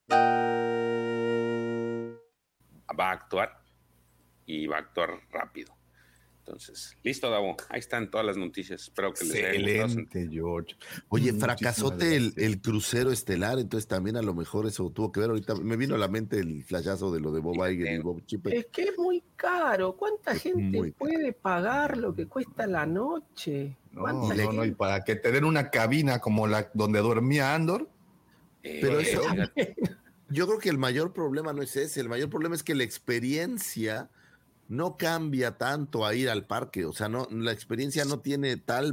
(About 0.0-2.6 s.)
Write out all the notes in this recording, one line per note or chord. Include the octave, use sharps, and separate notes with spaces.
A#2 A#4 D#5 F#5 G5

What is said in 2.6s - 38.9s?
va a actuar y va a actuar rápido. Entonces, listo, Davo. Ahí están todas las noticias. Espero que les haya gustado. Excelente, George. Oye, fracasote el, el crucero estelar, entonces también a lo mejor eso tuvo que ver. Ahorita me vino a la mente el flashazo de lo de Bob Iger y Bob Chipper. Es que es muy caro. ¿Cuánta gente muy puede pagar lo que cuesta la noche? No, ¿Cuánta no, no, y para que te den una cabina como la donde dormía Andor. Pero Eh, eso, yo creo que el mayor problema no es ese, el mayor problema es que la experiencia no cambia tanto a ir al parque, o sea, no, la experiencia no tiene tal